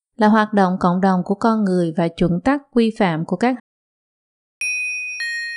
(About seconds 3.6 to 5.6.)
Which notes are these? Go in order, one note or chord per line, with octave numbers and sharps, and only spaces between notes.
D#7
A#6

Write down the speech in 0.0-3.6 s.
là hoạt động cộng đồng của con người và chuẩn tắc quy phạm của các